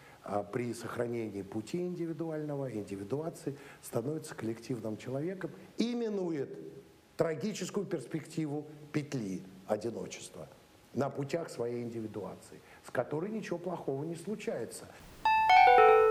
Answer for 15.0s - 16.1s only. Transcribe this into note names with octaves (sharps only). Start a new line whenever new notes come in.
A5
F#5
G5
B4
A4
A4